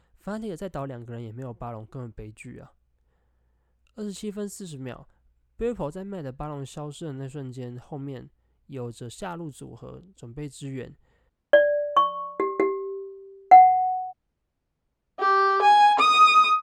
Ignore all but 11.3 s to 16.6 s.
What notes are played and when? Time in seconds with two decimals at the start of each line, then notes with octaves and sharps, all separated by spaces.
11.53 D5
11.97 C#6
12.40 G4
12.60 G4
13.51 F#5
15.20 G4
15.62 G#5
15.99 D#6